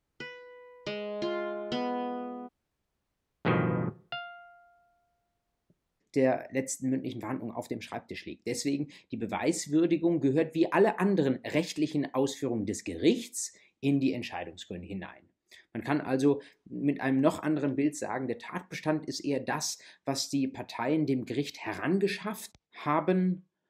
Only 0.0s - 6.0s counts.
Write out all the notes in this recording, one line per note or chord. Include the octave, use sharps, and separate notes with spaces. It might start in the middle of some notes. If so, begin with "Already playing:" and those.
B4
G#3
F4
B3
A1 G2 B2 D#3 F3
F5